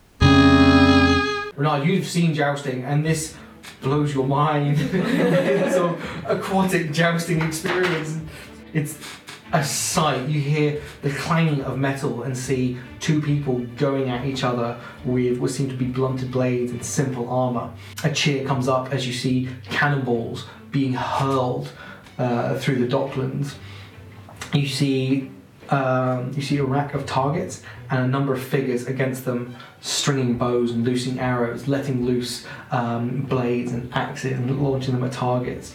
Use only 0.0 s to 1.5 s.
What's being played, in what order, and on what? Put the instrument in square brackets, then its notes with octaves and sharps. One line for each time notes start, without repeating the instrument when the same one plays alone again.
[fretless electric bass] F2 C#3 C#4 [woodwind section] G3 A3 C4 [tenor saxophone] G#4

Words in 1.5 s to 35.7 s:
Renard, you've seen jousting, and this blows your mind. it's an aquatic jousting experience. It's a sight. You hear the clanging of metal and see two people going at each other with what seem to be blunted blades and simple armor. A cheer comes up as you see cannonballs being hurled uh, through the docklands. You see. Um, you see a rack of targets and a number of figures against them, stringing bows and loosing arrows, letting loose um, blades and axes and launching them at targets.